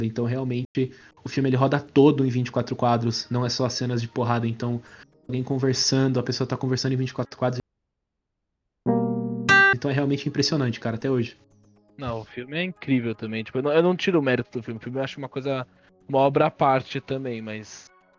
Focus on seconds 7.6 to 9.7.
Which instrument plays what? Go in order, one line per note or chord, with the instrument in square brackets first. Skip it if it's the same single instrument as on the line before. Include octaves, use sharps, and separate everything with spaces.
[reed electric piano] B2 G3 A#3
[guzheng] G4